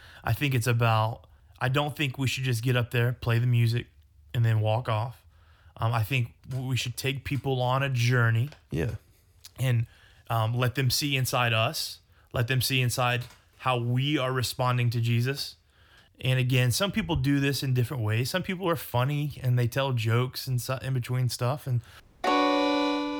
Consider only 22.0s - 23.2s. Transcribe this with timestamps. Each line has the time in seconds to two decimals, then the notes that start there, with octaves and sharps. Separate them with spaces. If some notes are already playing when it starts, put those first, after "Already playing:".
22.24 D4 F#4 B4 C#5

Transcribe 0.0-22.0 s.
I think it's about, I don't think we should just get up there, play the music, and then walk off. Um, I think we should take people on a journey Yeah. and um, let them see inside us, let them see inside how we are responding to Jesus. And again, some people do this in different ways. Some people are funny and they tell jokes and so- in between stuff, and